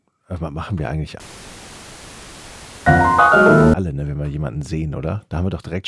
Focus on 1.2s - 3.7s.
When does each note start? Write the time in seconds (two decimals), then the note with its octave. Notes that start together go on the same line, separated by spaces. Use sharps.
2.86 F2 D3 F3 F5 F#6 A#6
3.01 A#5 C6
3.18 F5 G#5 C#6 D#6 F#6
3.32 F#3 G#3 D#5 F6
3.46 A#2 D#3 E4 A4
3.60 D#2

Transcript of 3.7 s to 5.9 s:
alle, ne, wenn wir jemanden sehen, oder? Da haben wir doch direkt